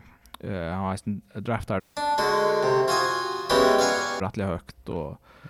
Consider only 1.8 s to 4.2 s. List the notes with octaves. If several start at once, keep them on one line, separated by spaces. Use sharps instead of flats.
D4
D3 G#3 F#4
C3
F4 F#4 G#5 D#6
E3 G#3 B3 C#4 F#4 G4
D5 F5 F#5 G#5 C#6